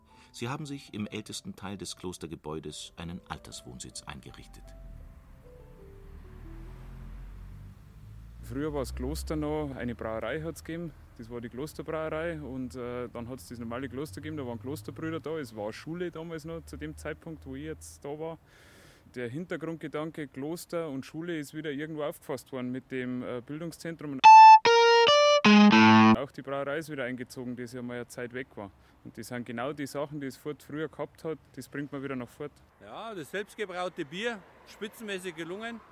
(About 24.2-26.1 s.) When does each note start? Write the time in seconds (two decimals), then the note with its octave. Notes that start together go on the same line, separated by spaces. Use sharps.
24.25 A5
24.66 A#4
25.08 D5
25.46 G#3
25.72 A2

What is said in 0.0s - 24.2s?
Sie haben sich im ältesten Teil des Klostergebäudes einen Alterswohnsitz eingerichtet. Früher war das Kloster noch, eine Brauerei hat es gegeben, das war die Klosterbrauerei und äh, dann hat es das normale Kloster gegeben, da waren Klosterbrüder da, es war Schule damals noch zu dem Zeitpunkt, wo ich jetzt da war. Der Hintergrundgedanke Kloster und Schule ist wieder irgendwo aufgefasst worden mit dem äh, Bildungszentrum und